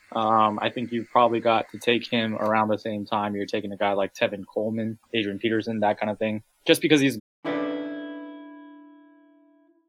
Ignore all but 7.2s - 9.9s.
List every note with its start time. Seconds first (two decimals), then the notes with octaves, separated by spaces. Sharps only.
7.45 C#4 D4 E4 A4 B4 D5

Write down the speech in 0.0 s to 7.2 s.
Um, I think you've probably got to take him around the same time you're taking a guy like Tevin Coleman, Adrian Peterson, that kind of thing just because he's a